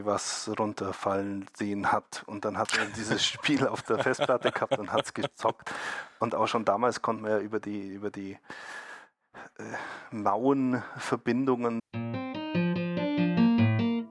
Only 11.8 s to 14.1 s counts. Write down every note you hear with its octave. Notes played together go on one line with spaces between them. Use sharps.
A#2
C4
D#4
F3
F3
D4
F3
A#3
A2
A#3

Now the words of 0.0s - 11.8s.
was runterfallen sehen hat. Und dann hat er dieses Spiel auf der Festplatte gehabt und hat es gezockt. Und auch schon damals konnte man ja über die, über die äh, mauen Verbindungen